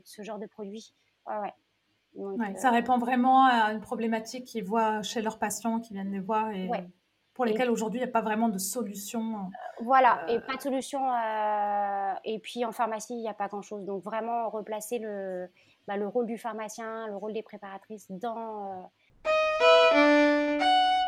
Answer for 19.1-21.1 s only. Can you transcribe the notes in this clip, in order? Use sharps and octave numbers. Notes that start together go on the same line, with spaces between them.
D#5
B4 E5
D4
F#5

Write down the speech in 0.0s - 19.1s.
de, ce, genre de produit. Ouais, ça répond vraiment à une problématique qu'ils voient chez leurs patients qui viennent les voir et pour lesquels aujourd'hui il n'y a pas vraiment de solution. Voilà, et pas de solution. et puis en pharmacie, il n'y a pas grand-chose. Donc vraiment replacer le, bah, le rôle du pharmacien, le rôle des préparatrices dans, euh,